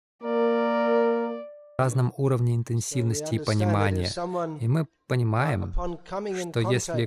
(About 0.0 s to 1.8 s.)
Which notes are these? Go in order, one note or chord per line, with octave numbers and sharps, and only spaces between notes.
A#3 A#4 D5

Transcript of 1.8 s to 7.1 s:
разном уровне интенсивности и понимания. И мы понимаем, что если